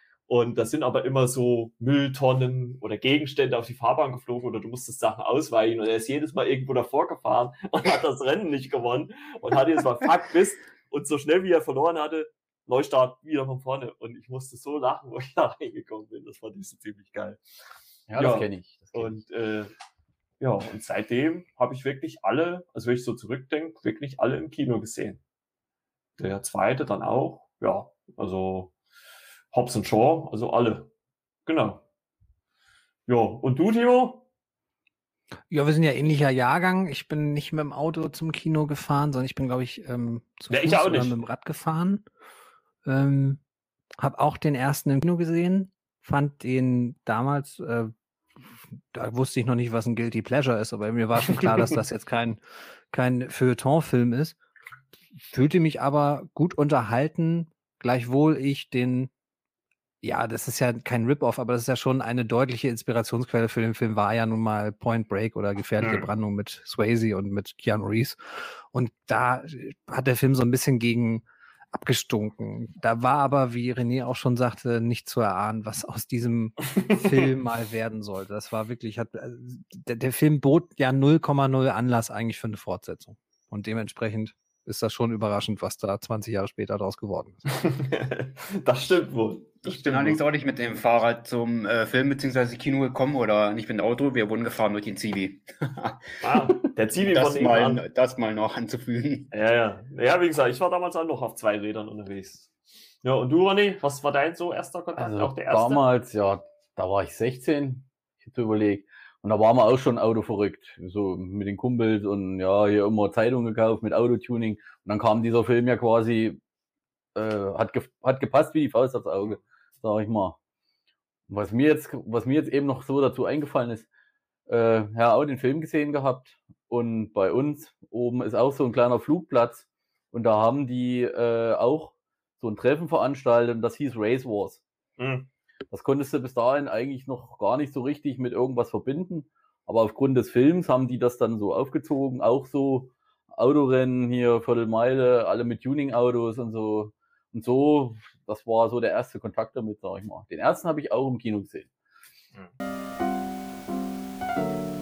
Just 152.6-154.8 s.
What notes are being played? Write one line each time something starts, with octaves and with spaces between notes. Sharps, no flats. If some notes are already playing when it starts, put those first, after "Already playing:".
Already playing: G3 C4 D5 D#5 F5
G3 C4 F4 F#5
G3 C4 F4
F#5
F5
D3 F#3 A#3 E5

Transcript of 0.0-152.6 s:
Und da sind aber immer so Mülltonnen oder Gegenstände auf die Fahrbahn geflogen oder du musstest Sachen ausweichen und er ist jedes Mal irgendwo davor gefahren und hat das Rennen nicht gewonnen und hat jetzt mal fuck Mist, und so schnell wie er verloren hatte, Neustart wieder von vorne. Und ich musste so lachen, wo ich da reingekommen bin. Das fand ich so ziemlich geil. Ja, ja das kenne ich. Das kenn und äh, ja, und seitdem habe ich wirklich alle, also wenn ich so zurückdenke, wirklich alle im Kino gesehen. Der zweite dann auch, ja, also Hobbs und Shaw, also alle. Genau. Ja, und du, Timo? Ja, wir sind ja ähnlicher Jahrgang. Ich bin nicht mit dem Auto zum Kino gefahren, sondern ich bin, glaube ich, ähm, zu ja, Fuß oder mit dem Rad gefahren. Ähm, hab auch den ersten im Kino gesehen. fand den damals, äh, da wusste ich noch nicht, was ein Guilty Pleasure ist, aber mir war schon klar, dass das jetzt kein, kein Feuilleton-Film ist. Fühlte mich aber gut unterhalten, gleichwohl ich den, ja, das ist ja kein Rip-Off, aber das ist ja schon eine deutliche Inspirationsquelle für den Film, war ja nun mal Point Break oder Gefährliche. Brandung mit Swayze und mit Keanu Reeves. Und da hat der Film so ein bisschen gegen abgestunken. Da war aber, wie René auch schon sagte, nicht zu erahnen, was aus diesem Film mal werden sollte. Das war wirklich, hat, also, der, der Film bot ja 0,0 Anlass eigentlich für eine Fortsetzung. Und dementsprechend ist das schon überraschend, was da 20 Jahre später daraus geworden ist. das stimmt wohl. Das Ich bin stimmt allerdings auch nicht mit dem Fahrrad zum äh, Film bzw. Kino gekommen oder nicht mit dem Auto. Wir wurden gefahren durch den Zivi. Ah, der Zivi von das, nebenan. mal, das mal noch anzufügen. Ja, ja. Ja, wie gesagt, ich war damals auch noch auf zwei Rädern unterwegs. Ja, und du, René, was war dein so erster Kontakt? Also auch der erste? damals, ja, da war ich 16, ich hätte überlegt. Und da waren wir auch schon Auto verrückt. So mit den Kumpels und ja, hier immer Zeitung gekauft mit Autotuning. Und dann kam dieser Film ja quasi, äh, hat, ge hat gepasst wie die Faust aufs Auge, sag ich mal. Was mir jetzt, was mir jetzt eben noch so dazu eingefallen ist, äh, ja, auch den Film gesehen gehabt. Und bei uns oben ist auch so ein kleiner Flugplatz. Und da haben die äh, auch so ein Treffen veranstaltet und das hieß Race Wars. Hm. Das konntest du bis dahin eigentlich noch gar nicht so richtig mit irgendwas verbinden. Aber aufgrund des Films haben die das dann so aufgezogen. Auch so Autorennen hier, Viertelmeile, alle mit Tuning-Autos und so. Und so, das war so der erste Kontakt damit, sag ich mal. Den ersten habe ich auch im Kino gesehen. Hm.